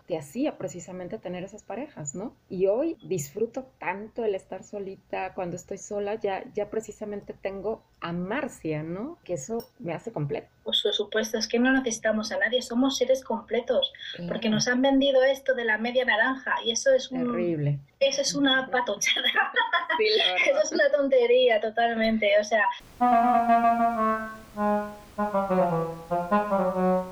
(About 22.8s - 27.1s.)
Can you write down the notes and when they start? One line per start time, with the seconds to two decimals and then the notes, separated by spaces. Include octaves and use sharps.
23.01 B3
23.12 A#3
23.22 B3
23.32 A#3
23.48 A#3
23.63 A#3
23.79 A#3
23.95 A3
24.56 G#3
25.18 G#3
25.34 G3
25.50 F#3
25.59 F3
25.70 E3
26.11 F3
26.31 G#3
26.51 G3
26.58 F#3
26.73 F#3